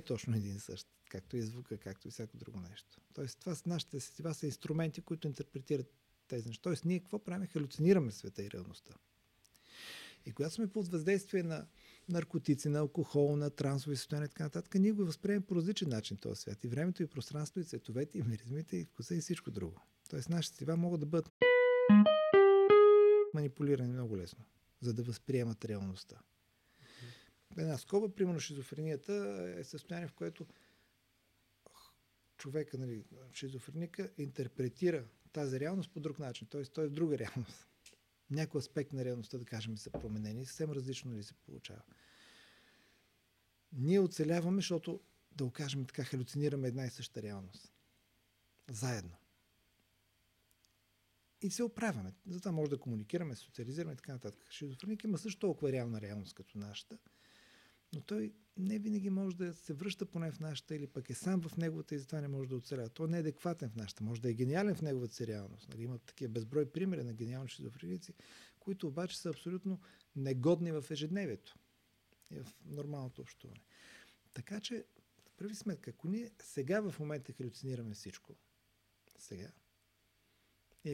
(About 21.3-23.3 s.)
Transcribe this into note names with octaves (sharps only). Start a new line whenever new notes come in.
B4
G#3
D#5
G4
G#4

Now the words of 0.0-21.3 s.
е точно един и същ, както и звука, както и всяко друго нещо. Тоест, това са нашите сетива са инструменти, които интерпретират тези неща. Тоест, ние какво правим? Халюцинираме света и реалността. И когато сме под въздействие на наркотици, на алкохол, на трансови състояния и така нататък, ние го възприемем по различен начин този свят. И времето, и пространството, и цветовете, и миризмите, и вкуса, и всичко друго. Тоест, нашите сетива могат да бъдат